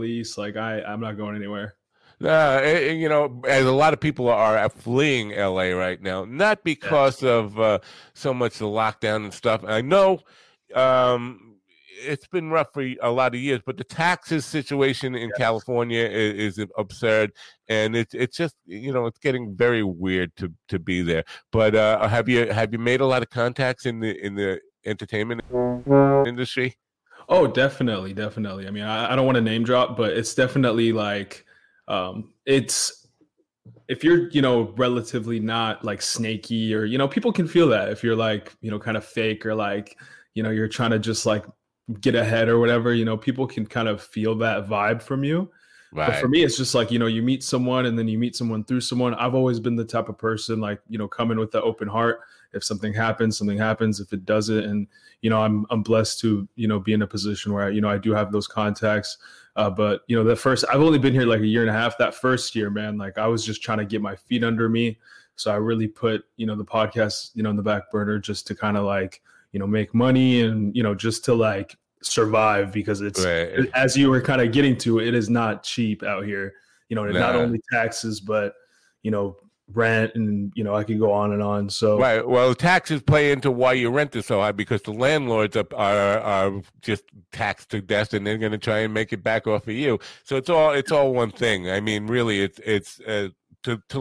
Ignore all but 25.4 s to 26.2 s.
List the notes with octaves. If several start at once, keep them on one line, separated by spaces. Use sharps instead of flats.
B2
C#3